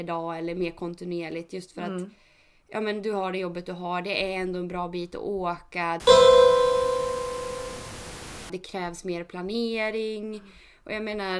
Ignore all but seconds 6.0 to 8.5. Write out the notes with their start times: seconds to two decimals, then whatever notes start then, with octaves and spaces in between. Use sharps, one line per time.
6.07 B4 C5 E5